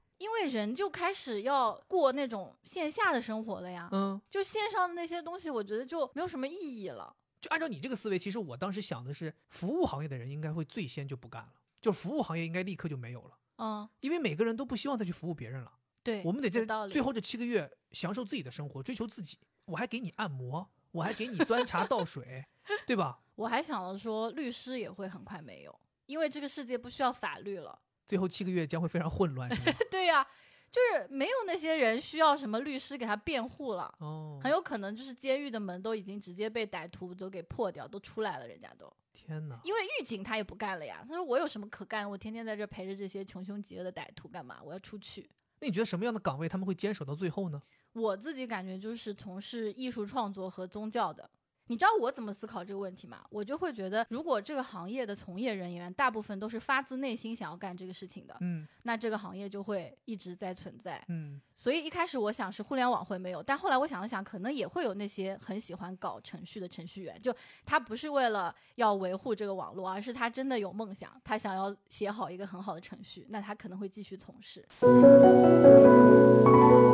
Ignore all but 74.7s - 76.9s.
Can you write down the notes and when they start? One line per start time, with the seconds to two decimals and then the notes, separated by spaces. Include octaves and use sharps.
74.82 B2 B3 B4
75.02 C#4 C#5
75.23 B2 B3 F#4 F#5
75.44 E4 E5
75.64 B2 A3 C#4 C#5
75.84 B3 B4
76.05 B2 A3 C#4
76.45 B2 A3 C#4 C#6
76.54 B5
76.61 A5
76.70 B4 B5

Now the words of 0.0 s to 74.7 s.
因为人就开始要过那种线下的生活了呀。嗯，就线上的那些东西，我觉得就没有什么意义了。就按照你这个思维，其实我当时想的是，服务行业的人应该会最先就不干了，就服务行业应该立刻就没有了，嗯，因为每个人都不希望再去服务别人了。对，我们得在最后这七个月享受自己的生活，追求自己。我还给你按摩，我还给你端茶倒水，对吧？我还想了说，律师也会很快没有，因为这个世界不需要法律了。最后七个月将会非常混乱，对呀、就是没有那些人需要什么律师给他辩护了，哦，很有可能就是监狱的门都已经直接被歹徒都给破掉，都出来了，人家都。天哪！因为狱警他也不干了呀，他说我有什么可干？我天天在这陪着这些穷凶极恶的歹徒干嘛？我要出去。那你觉得什么样的岗位他们会坚守到最后呢？我自己感觉就是从事艺术创作和宗教的。你知道我怎么思考这个问题吗？我就会觉得，如果这个行业的从业人员大部分都是发自内心想要干这个事情的，嗯那这个行业就会一直在存在。嗯，所以一开始我想是互联网会没有，但后来我想了想，可能也会有那些很喜欢搞程序的程序员，就他不是为了要维护这个网络，而是他真的有梦想，他想要写好一个很好的程序，那他可能会继续从事。